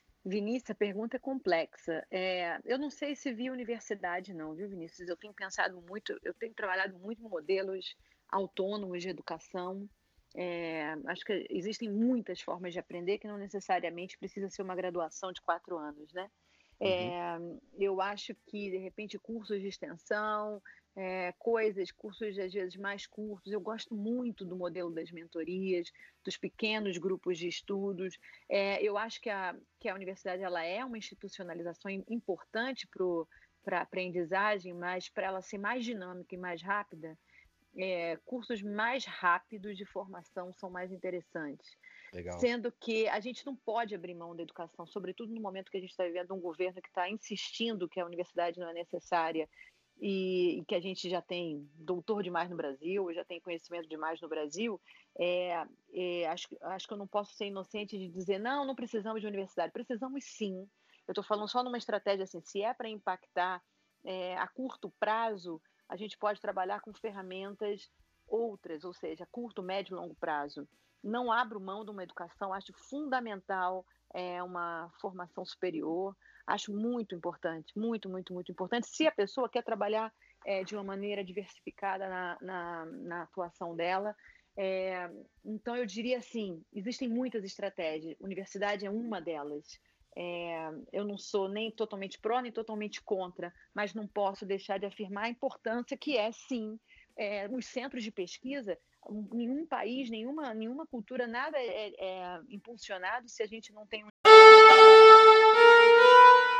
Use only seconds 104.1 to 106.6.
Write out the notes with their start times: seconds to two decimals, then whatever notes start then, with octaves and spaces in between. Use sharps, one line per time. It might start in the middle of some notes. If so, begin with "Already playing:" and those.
104.25 A4
104.69 A4
105.55 A#4
105.98 B4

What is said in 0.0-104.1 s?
Vinícius, a pergunta é complexa. É, eu não sei se via universidade, não, viu, Vinícius? Eu tenho pensado muito, eu tenho trabalhado muito em modelos autônomos de educação. É, acho que existem muitas formas de aprender que não necessariamente precisa ser uma graduação de quatro anos, né? É, uhum. eu acho que, de repente, cursos de extensão, é, coisas, cursos às vezes mais curtos. Eu gosto muito do modelo das mentorias, dos pequenos grupos de estudos. É, eu acho que a, que a universidade ela é uma institucionalização importante para a aprendizagem, mas para ela ser mais dinâmica e mais rápida, é, cursos mais rápidos de formação são mais interessantes. Legal. Sendo que a gente não pode abrir mão da educação, sobretudo no momento que a gente está vivendo um governo que está insistindo que a universidade não é necessária e, que a gente já tem doutor demais no Brasil, já tem conhecimento demais no Brasil, é, é, acho, acho que eu não posso ser inocente de dizer não, não precisamos de universidade. Precisamos sim. Eu estou falando só numa estratégia assim, se é para impactar é, a curto prazo, a gente pode trabalhar com ferramentas outras, ou seja, curto, médio e longo prazo. Não abro mão de uma educação, acho fundamental é, uma formação superior, acho muito importante, muito, muito, muito importante. Se a pessoa quer trabalhar é, de uma maneira diversificada na, na, na atuação dela, é, então eu diria assim: existem muitas estratégias, universidade é uma delas. É, eu não sou nem totalmente pró nem totalmente contra, mas não posso deixar de afirmar a importância que é, sim, é, os centros de pesquisa nenhum país, nenhuma, nenhuma cultura, nada é, é, impulsionado se a gente não tem um